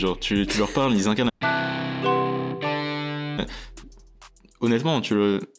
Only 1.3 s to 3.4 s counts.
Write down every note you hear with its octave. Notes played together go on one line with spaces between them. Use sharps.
C3 E3 E5 A5 D6 F#6
G4 B4 F#5 C6
D3 D5 A5 D6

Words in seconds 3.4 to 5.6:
la- Honnêtement, tu le-